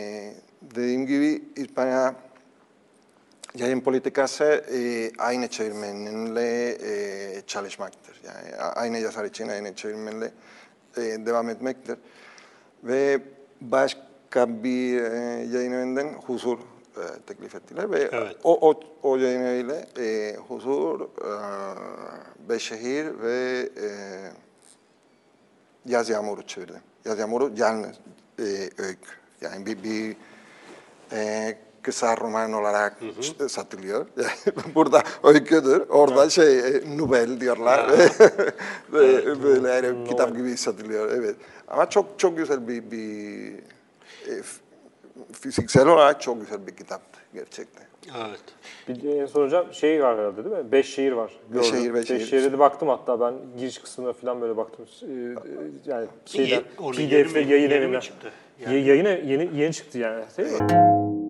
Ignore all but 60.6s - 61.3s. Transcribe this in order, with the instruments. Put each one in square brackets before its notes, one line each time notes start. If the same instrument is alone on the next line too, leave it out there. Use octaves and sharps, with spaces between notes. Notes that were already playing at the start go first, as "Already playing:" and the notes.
Already playing: [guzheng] G#2 B3
F3